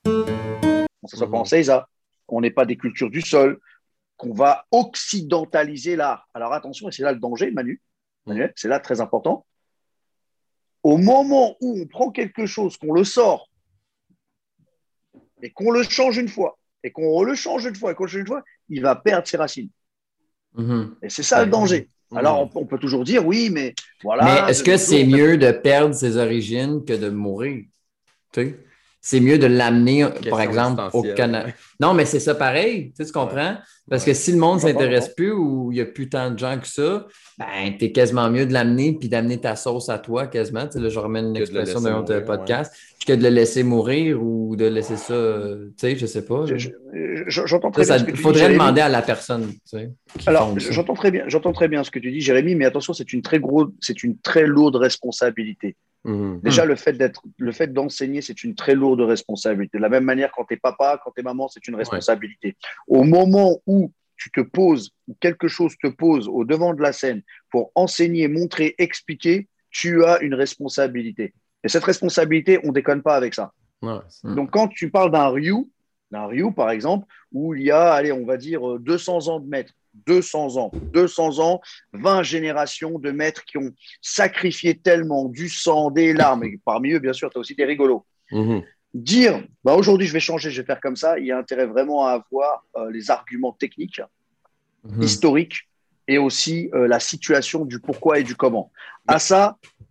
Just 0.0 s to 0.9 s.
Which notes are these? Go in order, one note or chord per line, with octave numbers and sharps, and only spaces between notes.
A3
A2
D#4